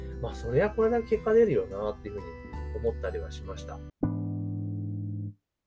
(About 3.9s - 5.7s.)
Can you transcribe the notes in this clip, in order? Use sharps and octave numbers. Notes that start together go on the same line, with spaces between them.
G#2 E3 B3 D4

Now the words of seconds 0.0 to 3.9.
まあ、それはこれだけ結果出るよなっていうふうに思ったりはしました。